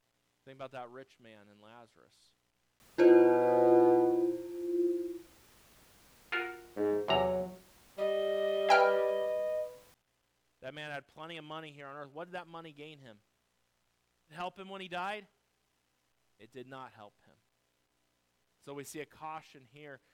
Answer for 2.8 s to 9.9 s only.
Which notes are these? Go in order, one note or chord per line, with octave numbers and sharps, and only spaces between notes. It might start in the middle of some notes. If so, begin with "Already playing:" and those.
B2 E4 F4 C5
F4 F#4 A#4
G#2
E2 C3 F#3 A#5
G3 D#5
B4 E5 G5 B5 F6 G#6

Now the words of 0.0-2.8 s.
Think about that rich man and Lazarus.